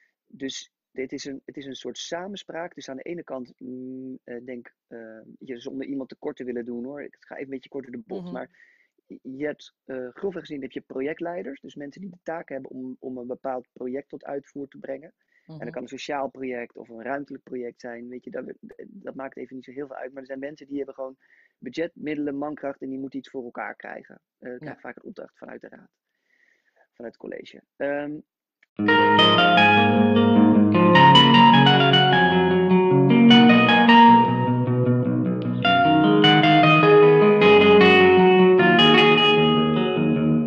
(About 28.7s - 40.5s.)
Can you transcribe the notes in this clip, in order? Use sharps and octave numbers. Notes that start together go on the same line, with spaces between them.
G#2
A#4
G#2
F3 D#5
G#2 F5
G#2 G#5
A#3
G#2
A#3
G#2
G#2
F3
C#3 A#5
A#3 B5
F#3 A#5
C#3 G#5
F#5
F#3
F5
F#3 F#5
F2 G#5
F#3
F#3
F#3
C#3
A#3
B1 F#5
B1 D#5
A#3 G#5
A#3 A#5
B1
B2
B2
B2
B2
B1
B1
B2
F#2 F5
D#3
G#3
D#3 F#5
D#3 F5
D#3 D#5
D#3 G#4
B3
G#3
F#2 G#4
G#3 G#4
F#2 F#4
F#3
F#3
F#3
D#2 F4
D#2 G#4
F#4
D#2 G#4
D#2 G#4
D#2
D#2
F#3
D#2
D#2